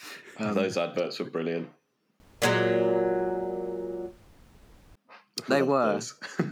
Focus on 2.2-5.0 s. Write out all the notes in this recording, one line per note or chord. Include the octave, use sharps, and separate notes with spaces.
A#2 F#3 G#3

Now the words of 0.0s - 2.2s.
um, Those adverts were brilliant.